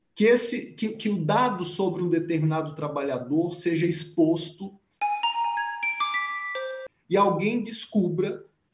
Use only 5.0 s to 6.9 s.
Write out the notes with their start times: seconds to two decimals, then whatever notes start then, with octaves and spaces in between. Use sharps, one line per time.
5.02 G#5
5.23 A#5
5.44 G#5
5.57 G#6
5.83 D7
6.00 D6
6.14 B6
6.55 C5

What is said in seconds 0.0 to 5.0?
que, esse, que, que o dado sobre um determinado trabalhador seja exposto